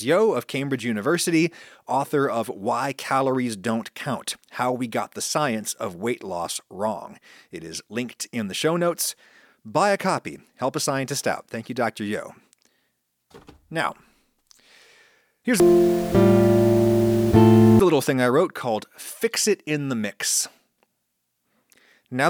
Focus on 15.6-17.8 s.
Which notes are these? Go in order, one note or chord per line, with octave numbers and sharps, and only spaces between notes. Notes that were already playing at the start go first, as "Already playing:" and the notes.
Already playing: F3 A3 F4
A2 G3 F4
A2 A3 F4 A4